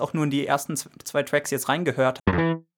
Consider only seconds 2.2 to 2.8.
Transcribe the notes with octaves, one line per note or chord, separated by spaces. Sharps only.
F#2
F2
E3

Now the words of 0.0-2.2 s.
auch nur in die ersten zwei Tracks jetzt reingehört